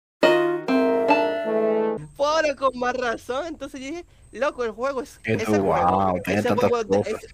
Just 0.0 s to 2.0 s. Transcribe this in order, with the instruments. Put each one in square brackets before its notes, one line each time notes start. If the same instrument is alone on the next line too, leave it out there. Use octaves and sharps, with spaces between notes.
[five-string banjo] D#3 F#4 D#5 [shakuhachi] F4
[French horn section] F2 G#2 A#4 [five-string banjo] C4 [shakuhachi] E5
[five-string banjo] D4 A5
[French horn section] E3 G#3 A3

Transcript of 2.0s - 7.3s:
ahora con más razón. Entonces yo dije, loco, el juego es. Qué Ese juego, wow, tiene ese juego,